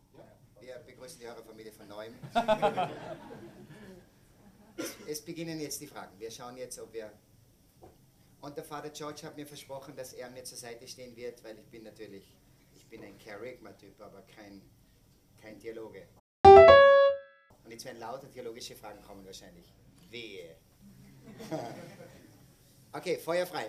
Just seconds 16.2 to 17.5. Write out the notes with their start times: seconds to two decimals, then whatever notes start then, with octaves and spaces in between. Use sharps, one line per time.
16.45 G4
16.56 E5
16.68 C#5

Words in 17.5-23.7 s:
Und jetzt werden lauter theologische Fragen kommen wahrscheinlich. Wehe. okay, Feuer frei.